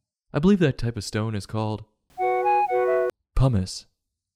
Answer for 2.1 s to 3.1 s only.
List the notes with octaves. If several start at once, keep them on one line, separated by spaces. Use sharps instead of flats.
F#4 B4 F#5
G#5
F#4 B4 F#5
E5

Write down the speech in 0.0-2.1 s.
I believe that type of stone is called